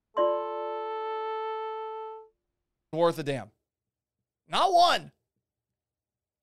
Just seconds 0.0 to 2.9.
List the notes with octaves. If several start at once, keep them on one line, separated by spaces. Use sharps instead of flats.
F4 A4 D5 C6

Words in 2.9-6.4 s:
worth a damn. Not one.